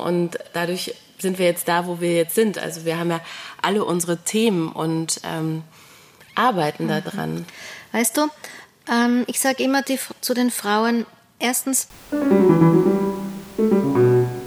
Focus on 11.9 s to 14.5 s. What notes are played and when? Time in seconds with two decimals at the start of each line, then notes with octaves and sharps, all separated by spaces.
12.12 D4
12.22 C#4
12.31 G3
12.39 F#3
12.49 E3
12.61 E3
12.73 F#3
12.85 G3
13.58 A3
13.71 G3
13.83 C#3
13.95 B2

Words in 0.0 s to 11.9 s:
Und dadurch sind wir jetzt da, wo wir jetzt sind. Also wir haben ja alle unsere Themen und ähm, arbeiten mhm. daran. Weißt du, ähm, ich sage immer die, zu den Frauen, erstens,